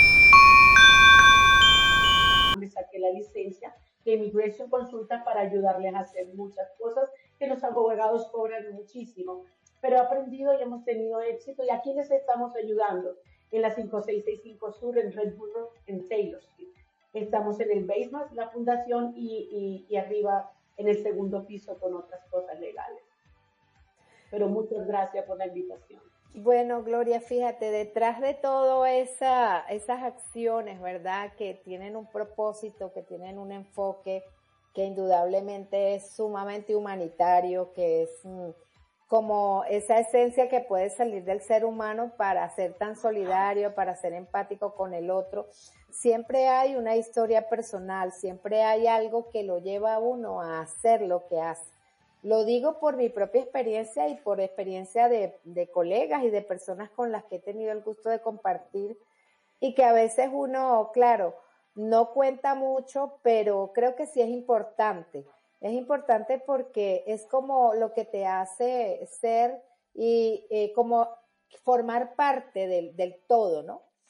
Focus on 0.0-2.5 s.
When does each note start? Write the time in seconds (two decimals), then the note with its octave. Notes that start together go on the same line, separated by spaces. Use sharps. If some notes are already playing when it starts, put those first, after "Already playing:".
Already playing: D7
0.33 C#6
0.76 G6
1.19 G6
1.62 G7
2.04 F#7